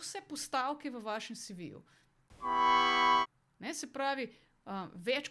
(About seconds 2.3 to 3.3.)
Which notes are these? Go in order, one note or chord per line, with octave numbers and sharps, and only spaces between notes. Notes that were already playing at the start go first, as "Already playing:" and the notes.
B3 E4 G4 B5 C#6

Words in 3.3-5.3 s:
Se pravi, uh, več